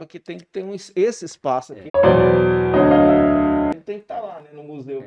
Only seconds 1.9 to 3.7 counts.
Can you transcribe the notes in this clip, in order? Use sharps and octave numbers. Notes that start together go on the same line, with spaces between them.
C#5
E2 B2 F#3 C5 D5
D2 D3 F#3 C#5 D#5
D#5 F5
E5